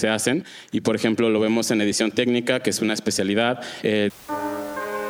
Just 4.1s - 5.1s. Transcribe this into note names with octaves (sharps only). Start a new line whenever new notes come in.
G#2 D4
G#3 C5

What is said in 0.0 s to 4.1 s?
se hacen y por ejemplo lo vemos en edición técnica, que es una especialidad, eh,